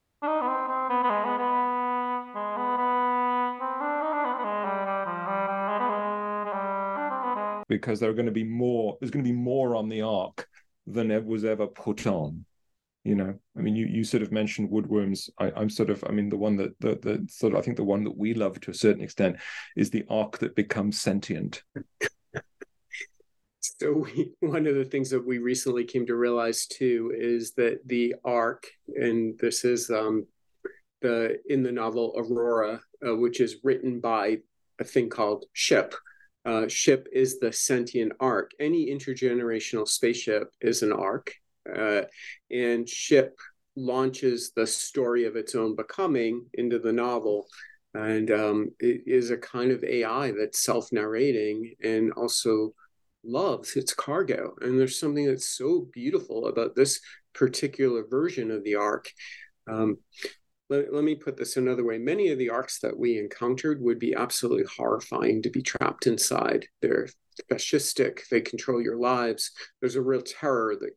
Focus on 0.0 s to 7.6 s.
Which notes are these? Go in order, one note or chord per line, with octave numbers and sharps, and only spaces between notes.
D4
D#4
B3
C4
C4
B3
B3
G#3
B3
B3
G#3
B3
B3
C4
D4
D#4
D4
B3
C4
B3
G#3
G3
G3
F3
G3
G3
G#3
B3
G#3
G#3
G3
D4
C4
B3
G#3